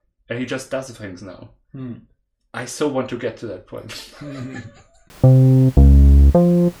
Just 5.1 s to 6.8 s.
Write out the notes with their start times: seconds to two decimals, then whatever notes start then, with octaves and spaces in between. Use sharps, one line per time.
5.24 C3
5.77 C#2
6.35 F3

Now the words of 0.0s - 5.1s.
and he just does things now. Hmm. I so want to get to that point.